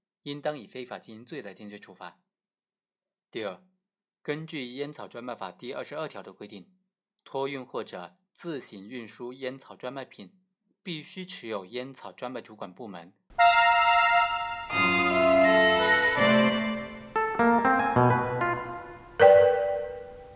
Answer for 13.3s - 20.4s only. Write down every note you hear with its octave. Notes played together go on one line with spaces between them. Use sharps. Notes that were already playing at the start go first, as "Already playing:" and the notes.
F5 A#5 E6 F6
F#2 F4 F5 D#6
E5
A4 A#6
B4
C3 A3 C5 D5
A4
A#3
C4
G#5
B2
B4
F4
A#4 B4 D5 G5